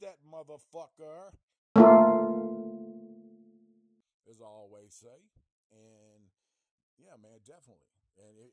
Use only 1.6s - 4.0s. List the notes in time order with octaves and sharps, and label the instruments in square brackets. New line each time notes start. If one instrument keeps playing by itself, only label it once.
[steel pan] A3 A#3 F4